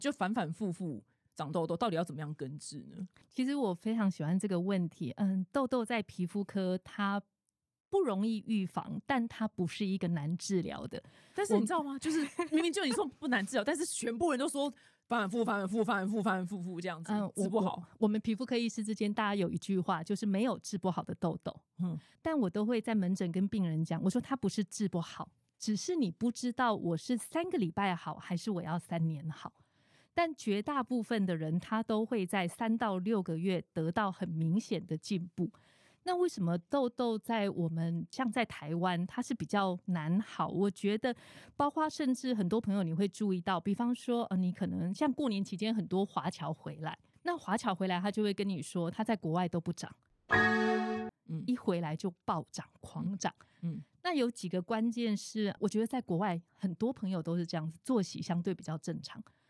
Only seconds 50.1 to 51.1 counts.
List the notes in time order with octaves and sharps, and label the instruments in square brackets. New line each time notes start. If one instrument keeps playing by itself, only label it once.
[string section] A3 F#4 [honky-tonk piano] D#6 G#6 A#6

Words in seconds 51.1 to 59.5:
嗯，一回来就暴涨狂涨，嗯，那有几个关键是，我觉得在国外很多朋友都是这样子，作息相对比较正常，